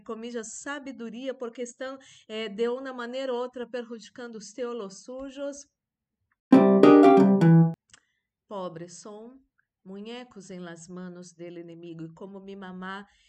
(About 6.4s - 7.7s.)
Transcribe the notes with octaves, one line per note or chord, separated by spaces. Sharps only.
C2 G3 C4
D4 G4 G#4 A#4 D5 D#5
C#4 G4 F5
C3 G3
E3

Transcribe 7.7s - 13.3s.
Pobres são muñecos em las manos del inimigo. E como mi mamá,